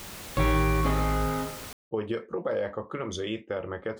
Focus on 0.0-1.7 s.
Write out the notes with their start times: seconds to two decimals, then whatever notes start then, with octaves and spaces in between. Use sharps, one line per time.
0.37 A1 D#3 G4 C#5
0.85 C4 G#4 D#5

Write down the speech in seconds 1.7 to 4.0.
hogy próbálják a különböző éttermeket